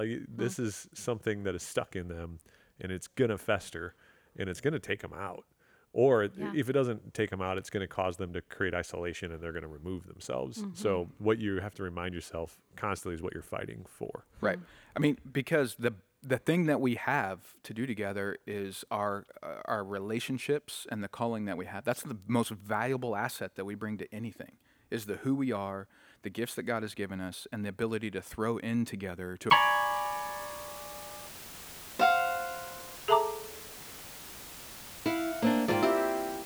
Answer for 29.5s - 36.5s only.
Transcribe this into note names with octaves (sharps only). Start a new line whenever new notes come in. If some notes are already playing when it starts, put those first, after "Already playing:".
D5 G#5 A#5 B5 C#6
C5 F5 F#5
G#4 A4 E5 A5 A#5 D6
E4 F5 F#5
A#3 C4 D4
G#2 A#3 F4 A4 D5 G5
C4 E4 G4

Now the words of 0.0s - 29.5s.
Like Mm. this is something that is stuck in them, and it's gonna fester, and it's gonna take them out. Or Yeah. if it doesn't take them out, it's going to cause them to create isolation, and they're going to remove themselves. Mm-hmm. So what you have to remind yourself constantly is what you're fighting for. Right. I mean, because the the thing that we have to do together is our uh, our relationships and the calling that we have. That's the most valuable asset that we bring to anything. Is the who we are, the gifts that God has given us, and the ability to throw in together to